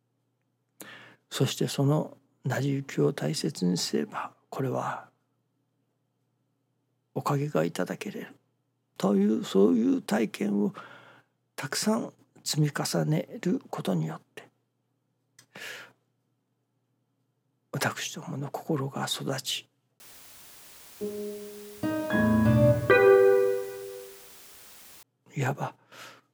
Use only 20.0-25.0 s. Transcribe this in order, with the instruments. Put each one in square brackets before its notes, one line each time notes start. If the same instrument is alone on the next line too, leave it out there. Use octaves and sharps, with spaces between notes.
[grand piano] G#3
[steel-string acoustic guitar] D#4
[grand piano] E2 A2 G#6
[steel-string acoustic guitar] B2 D4
[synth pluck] G4 B4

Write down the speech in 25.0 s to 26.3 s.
いわば